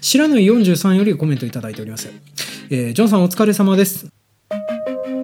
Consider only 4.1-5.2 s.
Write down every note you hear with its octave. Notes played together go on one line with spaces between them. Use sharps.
G#3 D#5
A#3 D#5
C4 C5
C4